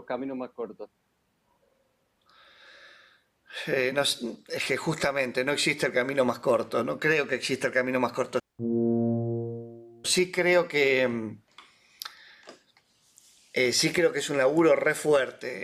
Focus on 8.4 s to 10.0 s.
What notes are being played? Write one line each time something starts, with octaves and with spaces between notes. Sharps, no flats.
A#2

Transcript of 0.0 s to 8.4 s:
caminos más cortos? Eh, es que justamente no existe el camino más corto, no creo que exista el camino más corto.